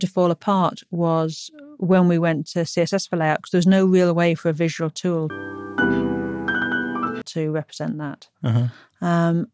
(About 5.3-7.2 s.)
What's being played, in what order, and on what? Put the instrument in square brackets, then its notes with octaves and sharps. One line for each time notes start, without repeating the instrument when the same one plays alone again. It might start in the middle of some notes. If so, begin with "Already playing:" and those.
Already playing: [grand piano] G2 E3 D6 G6
E2 C3 E3 G3 F#6
G6
F#6
G6
F#6
D6
B2 A3 E6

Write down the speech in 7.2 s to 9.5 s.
to represent that. Uh-huh. Um,